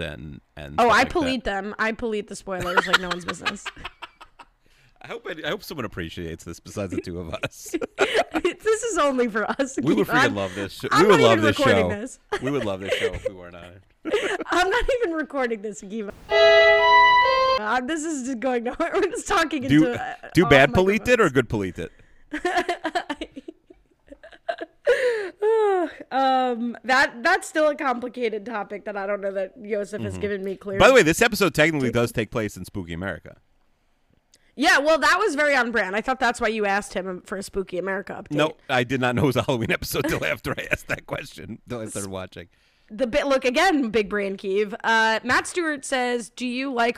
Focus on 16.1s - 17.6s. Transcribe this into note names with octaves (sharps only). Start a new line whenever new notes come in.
G#4 E5
B5
C5